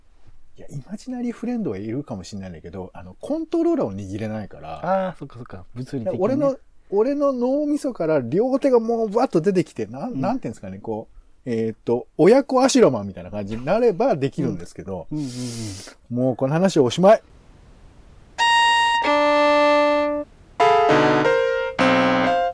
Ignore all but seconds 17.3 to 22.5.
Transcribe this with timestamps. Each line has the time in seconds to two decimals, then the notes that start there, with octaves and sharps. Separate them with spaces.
18.39 A#5
19.04 D4
20.60 G#4 A4 F5 B5
20.89 B2 D3 D#4
21.25 A#4 C5
21.79 B1 C4
22.24 C5 F5